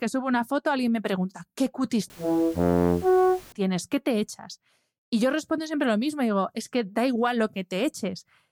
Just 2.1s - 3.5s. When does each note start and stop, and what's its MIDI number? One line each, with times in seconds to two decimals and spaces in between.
2.20 2.48 52
2.56 2.93 41
3.03 3.32 66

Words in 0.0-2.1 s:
que subo una foto, alguien me pregunta, ¿qué cutis